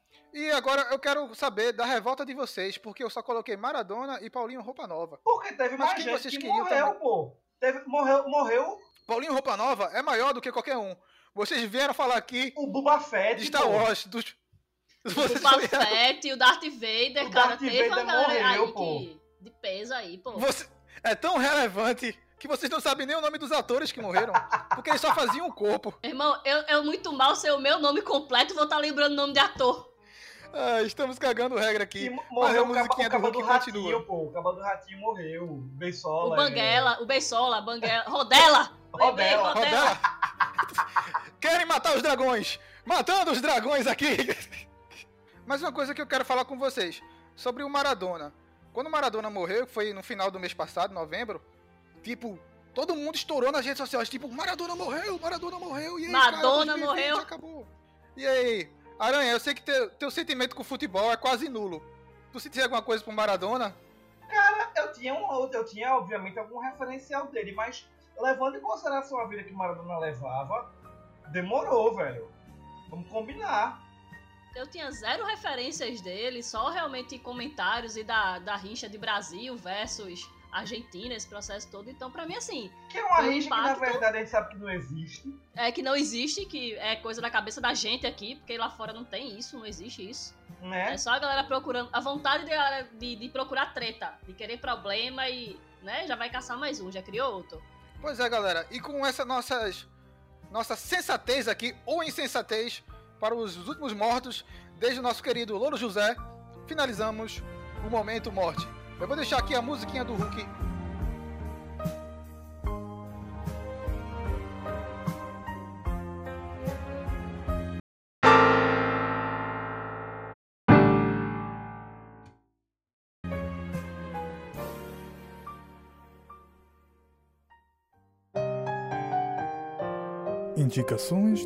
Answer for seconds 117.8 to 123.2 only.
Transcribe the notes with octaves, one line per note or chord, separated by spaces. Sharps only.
A1 C4 A4 A#4 A5 D6
A1 D3 G3 D4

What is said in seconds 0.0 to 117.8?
E agora eu quero saber da revolta de vocês, porque eu só coloquei Maradona e Paulinho Roupa Nova. Porque teve Mas mais quem gente vocês que queriam morreu, também? pô. Teve, morreu, morreu Paulinho Roupa Nova é maior do que qualquer um. Vocês vieram falar aqui o Buba Fett, de Star. Wars, dos. O Bafete e o Darth Vader, O cara, Darth teve uma Vader galera morreu, aí pô. que, de peso aí, pô. Você- É tão relevante que vocês não sabem nem o nome dos atores que morreram. Porque eles só faziam o corpo. Irmão, eu, eu muito mal sei o meu nome completo, vou estar lembrando o nome de ator. Ah, estamos cagando regra aqui. a morreu o caba, musiquinha o do caba Hulk do Ratinho, continua. pô. O caba do Ratinho morreu. O Beisola. O Banguela, o Beisola, Banguela, Rodela. Rodela. Rodela. Querem matar os dragões! Matando os dragões aqui! Mas uma coisa que eu quero falar com vocês sobre o Maradona. Quando o Maradona morreu, que foi no final do mês passado, novembro, tipo, todo mundo estourou nas redes sociais, tipo, Maradona morreu, Maradona morreu, e aí, Madonna cara, 2020 morreu. acabou. E aí, Aranha, eu sei que teu, teu sentimento com o futebol é quase nulo. Tu sentiu alguma coisa pro Maradona? Eu tinha, um, eu tinha, obviamente, algum referencial dele, mas levando em consideração a vida que Maradona levava, demorou, velho. Vamos combinar. Eu tinha zero referências dele, só realmente comentários e da, da rincha de Brasil versus Argentina, esse processo todo. Então, pra mim, assim, Que é uma O rixa que, na impacto- verdade, a gente sabe que não existe. é que não existe, que é coisa da cabeça da gente aqui, porque lá fora não tem isso, não existe isso. Né? É só a galera procurando, a vontade de, de, de procurar treta, de querer problema e, né, já vai caçar mais um, já criou outro. Pois é, galera. E com essa nossas, nossa sensatez aqui, ou insensatez, para os últimos mortos, desde o nosso querido Louro José, finalizamos o Momento Morte. Eu vou deixar aqui a musiquinha do Hulk.